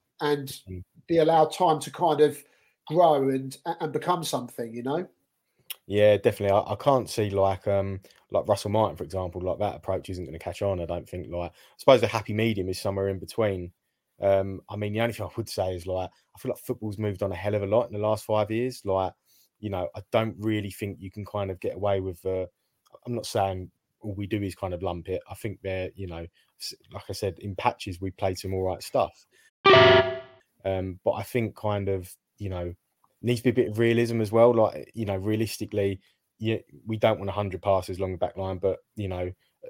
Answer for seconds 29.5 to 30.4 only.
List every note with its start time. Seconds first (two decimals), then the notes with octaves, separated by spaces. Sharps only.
29.66 G4
29.70 F#4
29.73 E5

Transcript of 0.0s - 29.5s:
and mm. be allowed time to kind of grow and and become something, you know? Yeah, definitely. I, I, can't see like um like Russell Martin, for example, like that approach isn't going to catch on. I don't think. Like, I suppose the happy medium is somewhere in between. Um, I mean, the only thing I would say is like I feel like football's moved on a hell of a lot in the last five years. Like, you know, I don't really think you can kind of get away with. Uh, I'm not saying all we do is kind of lump it. I think they're, you know, like I said, in patches we played some all right stuff.